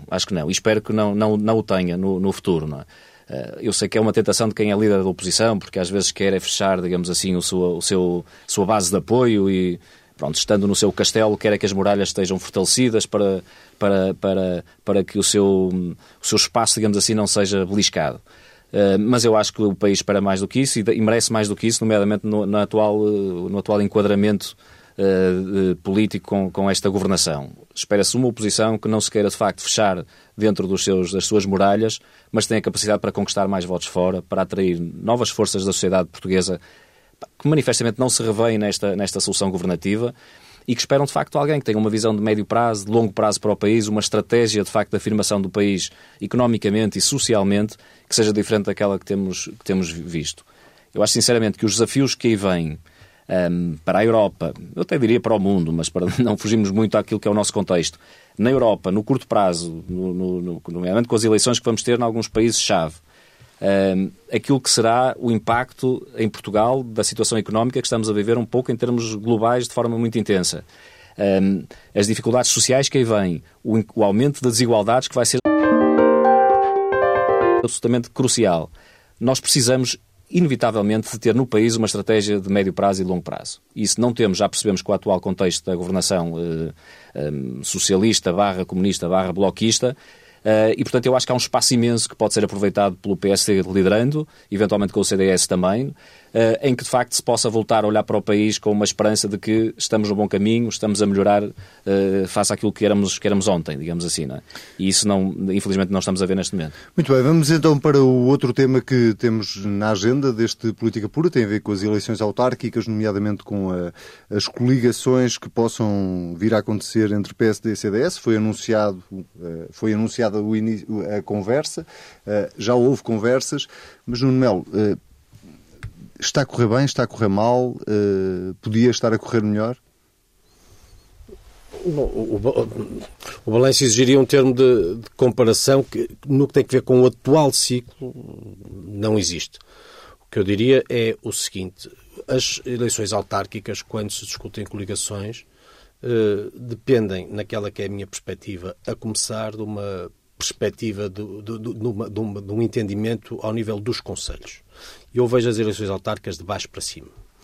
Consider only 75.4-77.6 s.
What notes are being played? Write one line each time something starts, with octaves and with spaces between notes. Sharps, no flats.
D#4 D5
C5
A#3
G4
A#4 C5
G5
G4
G4
C5
D5 F5
C5
G4 A#4
F4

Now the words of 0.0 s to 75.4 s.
Acho que não. E espero que não, não, não o tenha no, no futuro. Não é? Eh, eu sei que é uma tentação de quem é líder da oposição, porque às vezes quer é fechar, digamos assim, o seu, o seu sua base de apoio e, pronto, estando no seu castelo, quer é que as muralhas estejam fortalecidas para, para, para, para que o seu, o seu espaço, digamos assim, não seja beliscado. Uh, mas eu acho que o país espera mais do que isso e, e merece mais do que isso, nomeadamente no, no atual, uh, no atual enquadramento uh, político com, com esta governação. Espera-se uma oposição que não se queira, de facto, fechar dentro dos seus, das suas muralhas, mas tenha capacidade para conquistar mais votos fora, para atrair novas forças da sociedade portuguesa que manifestamente não se revêem nesta, nesta solução governativa e que esperam de facto alguém que tenha uma visão de médio prazo, de longo prazo para o país, uma estratégia de facto de afirmação do país economicamente e socialmente que seja diferente daquela que temos, que temos visto. Eu acho sinceramente que os desafios que aí vêm um, para a Europa, eu até diria para o mundo, mas para não fugirmos muito àquilo que é o nosso contexto, na Europa, no curto prazo, no, no, no, nomeadamente com as eleições que vamos ter em alguns países-chave, aquilo que será o impacto em Portugal da situação económica que estamos a viver um pouco em termos globais de forma muito intensa. Um, as dificuldades sociais que aí vêm, o, o aumento das desigualdades que vai ser